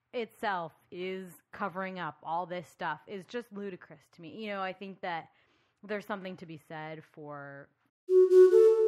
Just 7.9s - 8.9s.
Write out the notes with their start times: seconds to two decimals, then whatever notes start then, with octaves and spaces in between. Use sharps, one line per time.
8.09 F#4
8.30 F#4
8.52 A4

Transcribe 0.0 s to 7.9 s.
itself is covering up all this stuff is just ludicrous to me. You know, I think that there's something to be said for